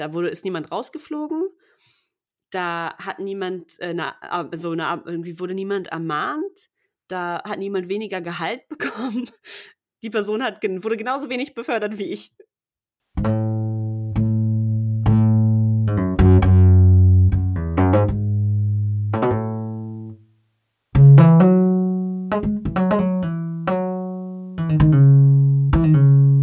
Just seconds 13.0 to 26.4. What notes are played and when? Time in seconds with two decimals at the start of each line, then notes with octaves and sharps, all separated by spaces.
13.17 G#2
13.24 A2
14.16 A2
15.06 A2
15.87 G#2
15.97 F#2
16.19 F#2
16.42 F#2
17.32 F#2
17.55 E2
17.77 F#2
17.93 G#2
18.08 G#2
19.13 A2
19.22 B2
19.30 A2
20.95 C#3
21.18 E3
21.40 F#3
22.31 G#3
22.43 G#3
22.65 E3
22.76 F#3
22.91 G#3
22.99 F#3
23.22 E3
23.67 F#3
24.58 E3
24.69 D#3
24.80 D#3
24.92 C#3
25.73 E3
25.84 D#3
25.94 C#3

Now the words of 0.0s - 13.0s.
Da wurde, ist niemand rausgeflogen. Da hat niemand, äh, na, so eine, irgendwie wurde niemand ermahnt. Da hat niemand weniger Gehalt bekommen. Die Person hat, wurde genauso wenig befördert wie ich.